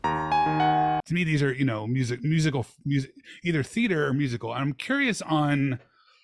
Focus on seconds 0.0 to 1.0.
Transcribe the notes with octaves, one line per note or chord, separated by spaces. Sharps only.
D#2 A#5
G#5
D#3
F#5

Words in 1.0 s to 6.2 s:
To me, these are you know music, musical, music, either theater or musical. I'm curious on,